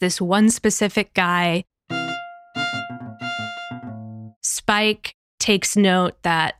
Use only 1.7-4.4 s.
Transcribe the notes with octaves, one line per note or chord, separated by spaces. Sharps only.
C3 E3 F5
B2 D3 F5
A2 C3
B2
B2
A2
B2 F5
A2
B2
B2
A2